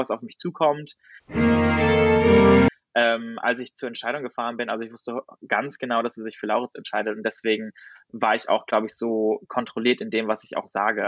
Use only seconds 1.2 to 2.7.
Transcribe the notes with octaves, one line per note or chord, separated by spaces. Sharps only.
F2 D#3 A#3
A4
F2 C3 G3 A#3 A#4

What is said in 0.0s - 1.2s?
was auf mich zukommt.